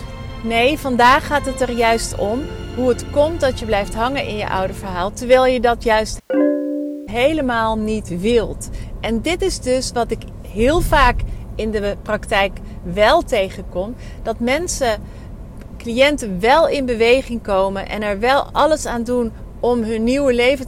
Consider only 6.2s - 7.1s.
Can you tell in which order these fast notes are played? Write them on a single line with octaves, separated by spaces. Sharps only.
C5 D4 F#4 D5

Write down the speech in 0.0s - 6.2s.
Nee, vandaag gaat het er juist om hoe het komt dat je blijft hangen in je oude verhaal, terwijl je dat juist